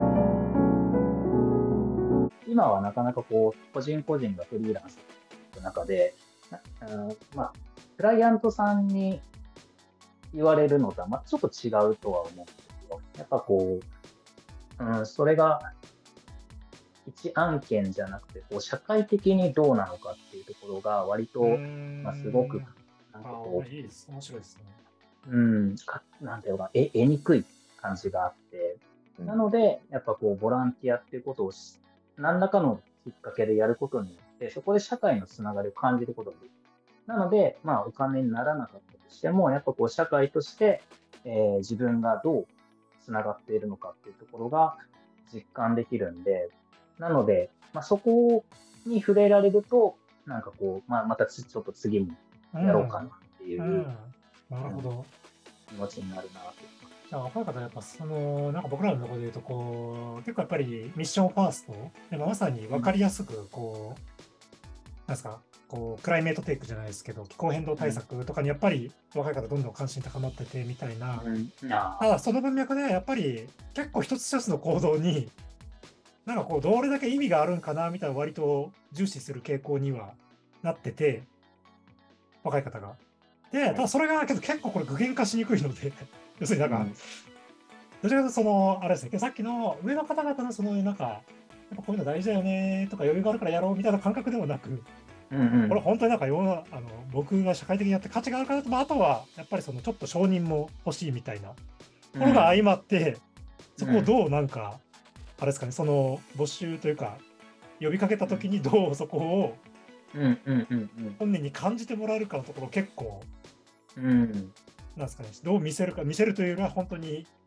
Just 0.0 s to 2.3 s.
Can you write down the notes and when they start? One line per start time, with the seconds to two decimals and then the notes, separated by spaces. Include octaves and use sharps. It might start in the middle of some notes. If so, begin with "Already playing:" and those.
Already playing: C#2 B2 F#3 A3 C#4 D5 F5
0.15 C#2 D5
0.55 B2 F#3 A3 C#4
0.93 C#2 B4
1.25 F#4
1.32 B2 F#3 A3 C#4 G#4
1.51 G#4
1.71 C#2
1.97 F#4
2.10 B2 F#3 A3 C#4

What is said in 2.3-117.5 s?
今はなかなかこう、個人個人がフリーランスの中で、まあ、クライアントさんに言われるのとは、まあ、ちょっと違うとは思うんですよ。やっぱこう、うん、それが一案件じゃなくて、こう、社会的にどうなのかっていうところが割と、まあ、すごく、なんかこう、いいです。面白いですね。うん、かなんていうか、え、得にくい感じがあって、なので、やっぱこう、ボランティアっていうことを何らかのきっかけでやることによって、そこで社会のつながりを感じることができる。なので、まあ、お金にならなかったとしても、やっぱこう、社会として、えー、自分がどうつながっているのかっていうところが実感できるんで、なので、まあ、そこに触れられると、なんかこう、まあ、またちょっと次もやろうかなっていう、うんうん、なるほど。気持ちになるなと。若い方はやっぱ、その、なんか僕らのところで言うと、こう、結構やっぱりミッションファースト、でまさに分かりやすく、こう、うん、なんですか、こう、クライメートテイクじゃないですけど、気候変動対策とかにやっぱり若い方どんどん関心高まっててみたいな。うん、ただ、その文脈でやっぱり結構一つ一つの行動に、なんかこう、どれだけ意味があるんかなみたいな割と重視する傾向にはなってて、若い方が。で、ただそれがけど結構これ具現化しにくいので、要するになんか、うん、どちらかというとその、あれですね、さっきの上の方々のその、なんか、やっぱこういうの大事だよねとか余裕があるからやろうみたいな感覚ではなく、うんうん、これ本当になんか世のあの僕が社会的にやって価値があるかなと、まあ、あとはやっぱりそのちょっと承認も欲しいみたいなところが相まって、そこをどうなんか、あれですかねその募集というか呼びかけた時にどうそこを本人に感じてもらえるかのところ結構、うん、なんですかね。どう見せるか見せるというよりは本当に